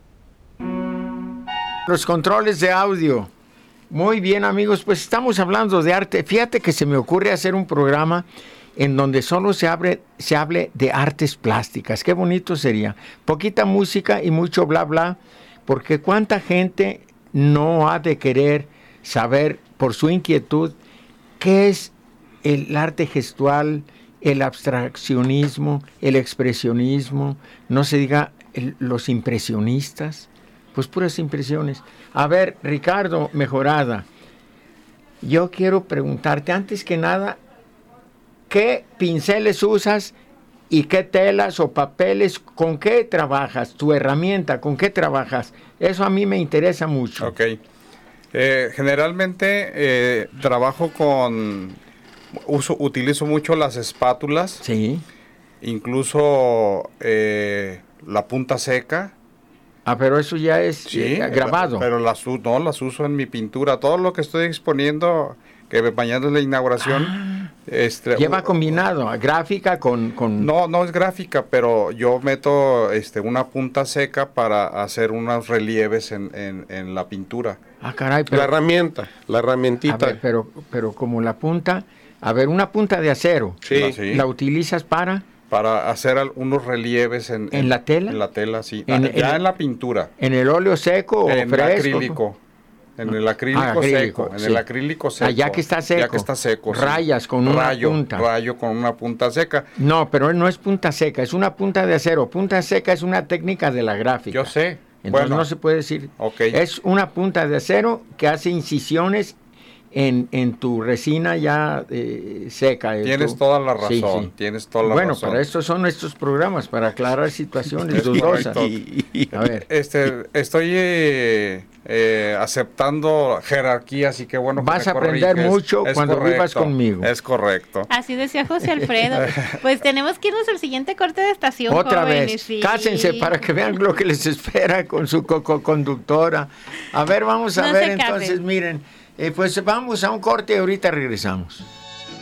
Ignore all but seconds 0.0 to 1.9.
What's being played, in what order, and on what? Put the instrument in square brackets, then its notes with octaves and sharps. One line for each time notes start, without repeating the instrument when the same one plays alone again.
[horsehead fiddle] F#3 [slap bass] B3
[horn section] F#5 A#5 [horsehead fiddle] G#5